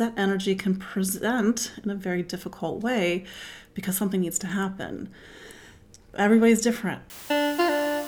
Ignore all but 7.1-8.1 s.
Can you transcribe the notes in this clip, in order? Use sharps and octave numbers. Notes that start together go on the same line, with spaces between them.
D4
F4
D4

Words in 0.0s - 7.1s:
that energy can present in a very difficult way because something needs to happen everybody's different.